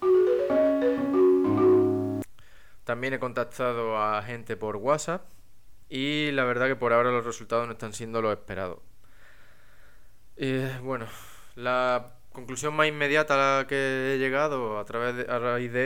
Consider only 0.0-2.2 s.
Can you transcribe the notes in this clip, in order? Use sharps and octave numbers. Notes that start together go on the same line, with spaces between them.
F#4
G#4
B4
C#5
C#4 D#5
B4
C#4
F#4
G#2 D#4
F#4